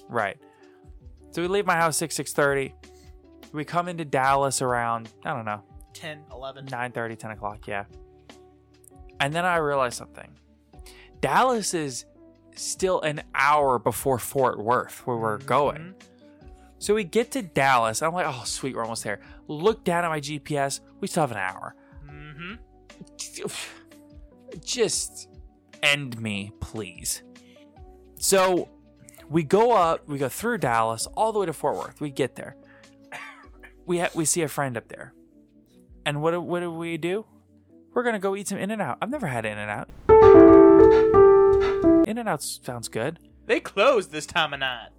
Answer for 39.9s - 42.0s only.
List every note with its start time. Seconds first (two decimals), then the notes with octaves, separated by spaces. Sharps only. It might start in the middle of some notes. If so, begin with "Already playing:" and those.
40.09 A4
40.22 G4
40.34 E4
40.48 G4
40.79 A4
41.14 G4
41.84 E4